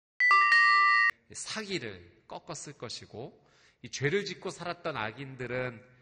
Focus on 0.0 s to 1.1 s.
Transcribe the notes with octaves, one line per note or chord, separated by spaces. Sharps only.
B6
D6
A#6
A#6